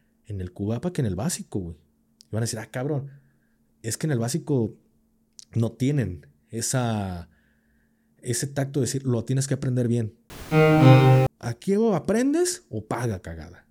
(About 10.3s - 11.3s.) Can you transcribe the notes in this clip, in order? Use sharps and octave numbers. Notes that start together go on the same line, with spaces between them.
D#3
C3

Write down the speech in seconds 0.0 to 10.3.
en el Cubapa que en el básico, güey. Y van a decir, ah, cabrón, es que en el básico no tienen esa, ese tacto de decir, lo tienes que aprender bien.